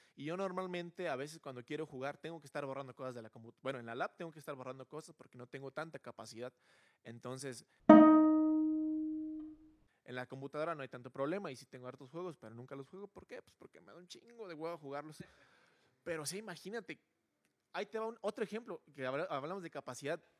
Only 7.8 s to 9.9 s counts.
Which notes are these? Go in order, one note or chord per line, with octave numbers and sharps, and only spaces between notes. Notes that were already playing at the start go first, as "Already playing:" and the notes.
D#4 D#5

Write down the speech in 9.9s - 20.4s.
en la computadora no hay tanto problema y sí tengo hartos juegos, pero nunca los juego. ¿Por qué? Pues porque me da un chingo de huevo jugarlos. Pero sí, imagínate. Ahí te va un, otro ejemplo, que habla- hablamos de capacidad.